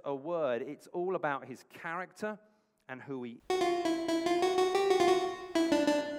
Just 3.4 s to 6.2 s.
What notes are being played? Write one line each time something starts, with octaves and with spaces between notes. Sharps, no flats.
F#4
F4
E4
E4
F4
F#4
F#4
G4
F#4
F4
F#4
E4
D4
D4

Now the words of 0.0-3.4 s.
a word, it's all about his character and who he